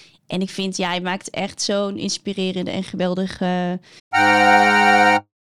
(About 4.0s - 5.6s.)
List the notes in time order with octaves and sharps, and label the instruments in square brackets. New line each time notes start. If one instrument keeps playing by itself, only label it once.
[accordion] G#2 F#5 G5 A#5 F6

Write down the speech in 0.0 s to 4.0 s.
En ik vind, ja, hij maakt echt zo'n inspirerende en geweldige